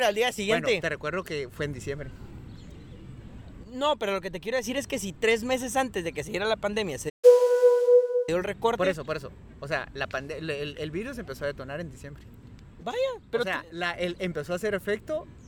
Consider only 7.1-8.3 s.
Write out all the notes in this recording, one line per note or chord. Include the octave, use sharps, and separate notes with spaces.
B4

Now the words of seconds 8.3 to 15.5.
dio el recorte, Por eso, por eso. O sea, la pande- el, el virus empezó a detonar en diciembre. vaya, pero o sea, la- el, empezó a hacer efecto